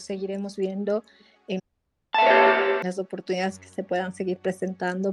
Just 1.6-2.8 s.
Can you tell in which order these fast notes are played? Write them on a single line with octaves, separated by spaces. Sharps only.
A5 E5 B4 C#5 G4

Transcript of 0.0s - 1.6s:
seguiremos viendo en